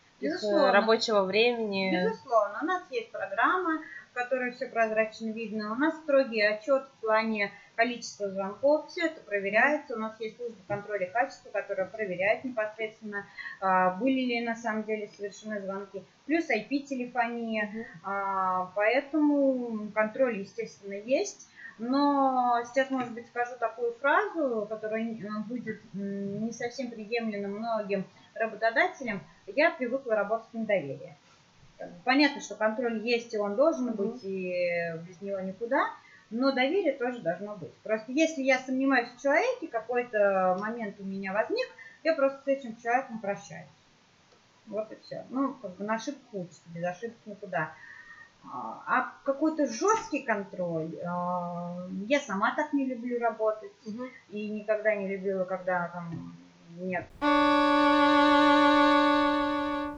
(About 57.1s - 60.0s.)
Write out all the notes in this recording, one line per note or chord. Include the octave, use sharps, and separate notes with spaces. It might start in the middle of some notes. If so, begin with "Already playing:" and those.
D4 C#5